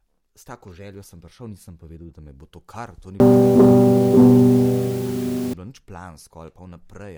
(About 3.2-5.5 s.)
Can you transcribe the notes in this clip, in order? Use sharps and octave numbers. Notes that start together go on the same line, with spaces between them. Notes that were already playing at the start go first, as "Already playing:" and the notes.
Already playing: B2 G3
B2 G3
B2 G3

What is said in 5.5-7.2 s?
bilo nič plansko ali pa vnaprej.